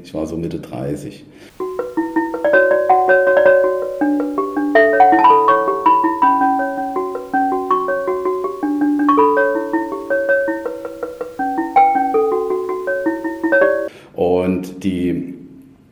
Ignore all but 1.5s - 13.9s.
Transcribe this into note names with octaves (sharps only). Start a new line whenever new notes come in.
F#4
B4
E4
E4
B4
D5
F#4 C#5
F#4 D5
F#4 F#5
F#4 C#5
F#4 C#5
D5
F#4 C#5
F#4
B4
D4
B4
G4
D4
A4 E5
C#5
F#5
E4
A5
B5
A4
C#5 C#6
G4
E4 B5
E4
C#4 B5
C#4
C#5
C#4
F#4
B4
C#4
F#4
F#4 C#6
C#5
F#4
F#4
G4
D4
D4
D4
C#6
A4 B5
C#5
E4
E4
G4
C#5
C#5
E4
B4
B4
B4
B4
C#4
E4
B4 G5
C#4
A4
F#4
F#4
F#4
C#5
E4
E4
E4
C#5
G4 D5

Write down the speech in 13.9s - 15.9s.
Und die,